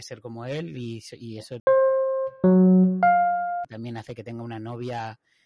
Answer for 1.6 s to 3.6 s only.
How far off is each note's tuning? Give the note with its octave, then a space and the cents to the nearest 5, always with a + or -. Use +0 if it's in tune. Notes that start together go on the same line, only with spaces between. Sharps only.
C5 +25
F#3 +0
F5 +10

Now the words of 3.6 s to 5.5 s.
también hace que tenga una novia